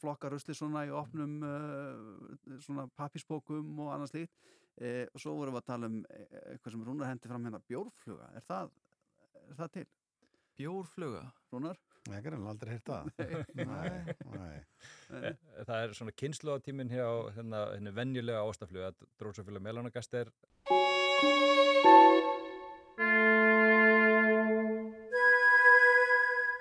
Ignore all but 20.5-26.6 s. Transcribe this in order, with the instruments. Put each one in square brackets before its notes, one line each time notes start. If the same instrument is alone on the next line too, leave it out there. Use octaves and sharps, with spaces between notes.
[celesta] F#4 G#5 [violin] C#5
[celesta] D4 C#6
[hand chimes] E4 F#4 B4 [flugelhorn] A5
[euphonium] A3 [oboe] F4
[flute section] B4 G#6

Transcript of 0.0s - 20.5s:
flokka rusli svona í opnum uh, svona pappispókum og annars líkt e, og svo vorum við að tala um e- eitthvað sem Rúnar hendi fram hérna bjórfluga, er það, er það til? Bjórfluga? Rúnar? Ég er aldrei heyrt það. Nei, nei. Eh, Það er svona kynnslóðatíminn hjá hérna, hérna venjulega ástaflug að drósafélag melanagastir,